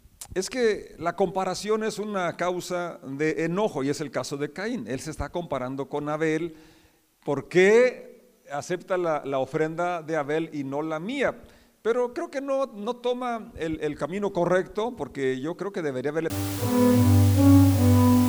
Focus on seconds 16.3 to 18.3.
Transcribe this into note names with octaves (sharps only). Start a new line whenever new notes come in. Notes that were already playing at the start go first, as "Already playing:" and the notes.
Already playing: G2
G#2 B3
G2
G2 C#4
G2 B3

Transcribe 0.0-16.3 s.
es que la comparación es una causa de enojo y es el caso de Caín. Él se está comparando con Abel. ¿Por qué acepta la, la ofrenda de Abel y no la mía? Pero creo que no, no toma el, camino correcto, porque yo creo que debería haberle